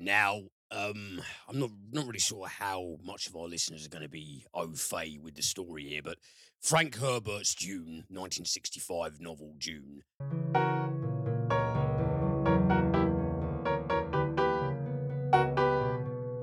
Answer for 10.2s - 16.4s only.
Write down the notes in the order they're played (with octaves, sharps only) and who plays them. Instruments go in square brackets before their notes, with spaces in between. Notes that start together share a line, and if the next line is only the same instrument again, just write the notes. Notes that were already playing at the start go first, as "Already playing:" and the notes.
Already playing: [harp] C#3 C#4
E3
[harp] C#4 [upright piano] F#4 A#4
[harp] C#4
A#2
A#2
[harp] C#2 [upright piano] A#4 C#5
[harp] C#2
E2
F#3
[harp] E2 [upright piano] A#4 C#5
[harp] A#3 [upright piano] F#4 A#4
[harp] A#3 [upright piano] E4 G4
[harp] C#4
D2
[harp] D2 [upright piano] A#4 C#5
[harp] E2 [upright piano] A#4 C#5
[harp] D3 [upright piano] G4 B4
[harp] A#3 [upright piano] G4 B4
[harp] C#3
B3
B3
[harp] C#2 [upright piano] F#4 A#4
[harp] B3 [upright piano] G4 B4
[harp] B2
B2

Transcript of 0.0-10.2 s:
Now, um, I'm not not really sure how much of our listeners are going to be au fait with the story here, but Frank Herbert's Dune, 1965 novel Dune.